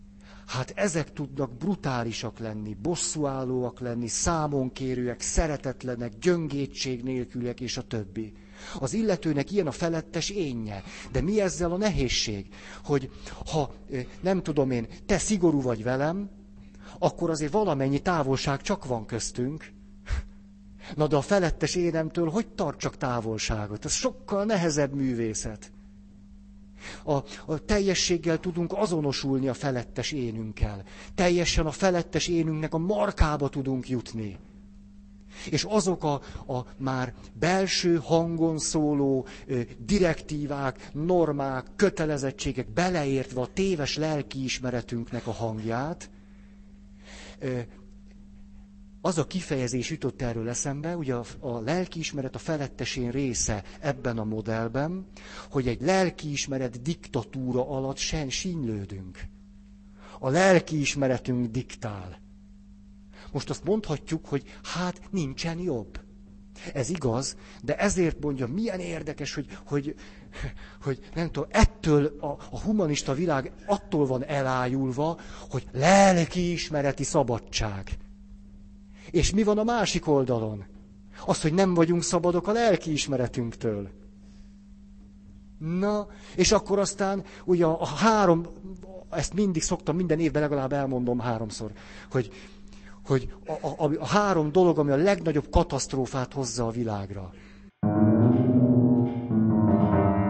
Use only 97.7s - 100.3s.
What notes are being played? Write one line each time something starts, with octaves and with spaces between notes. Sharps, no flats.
G#2
A2
A#2
B2
C3
B2
A#2
B2
A#2
A2
G#2
G2
G#2
G2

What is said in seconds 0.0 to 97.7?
hát ezek tudnak brutálisak lenni, bosszúállóak lenni, számonkérőek, szeretetlenek, gyöngétség nélkülek és a többi. Az illetőnek ilyen a felettes énje. De mi ezzel a nehézség? Hogy ha nem tudom én, te szigorú vagy velem, akkor azért valamennyi távolság csak van köztünk, Na de a felettes énemtől hogy tartsak távolságot? Ez sokkal nehezebb művészet. A, a teljességgel tudunk azonosulni a felettes énünkkel. Teljesen a felettes énünknek a markába tudunk jutni. És azok a, a már belső hangon szóló ö, direktívák, normák, kötelezettségek beleértve a téves lelkiismeretünknek a hangját, az a kifejezés jutott erről eszembe, ugye a, a lelkiismeret a felettesén része ebben a modellben, hogy egy lelkiismeret diktatúra alatt sen sínylődünk. A lelkiismeretünk diktál. Most azt mondhatjuk, hogy hát nincsen jobb. Ez igaz, de ezért mondja, milyen érdekes, hogy, hogy, hogy nem tudom, ettől a, a humanista világ attól van elájulva, hogy lelkiismereti szabadság. És mi van a másik oldalon? Az, hogy nem vagyunk szabadok a lelkiismeretünktől. Na, és akkor aztán ugye a három, ezt mindig szoktam, minden évben legalább elmondom háromszor, hogy, hogy a, a, a három dolog, ami a legnagyobb katasztrófát hozza a világra.